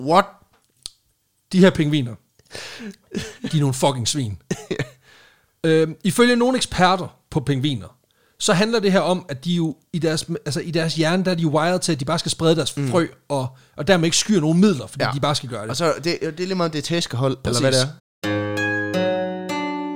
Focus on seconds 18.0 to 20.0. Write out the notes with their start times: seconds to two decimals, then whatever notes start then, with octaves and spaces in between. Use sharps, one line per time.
18.23 G#2
18.57 G#5
18.94 F#3
19.49 D4